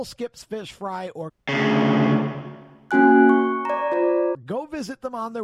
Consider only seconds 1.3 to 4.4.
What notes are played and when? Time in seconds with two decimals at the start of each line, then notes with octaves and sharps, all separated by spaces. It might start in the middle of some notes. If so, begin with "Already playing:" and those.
1.49 D2 C#3
2.91 A#3 C#4 F#4 G#5 F#6
3.29 C#6
3.65 D5 A#5
3.92 F4 C5 D5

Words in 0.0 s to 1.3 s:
Skips Fish Fry or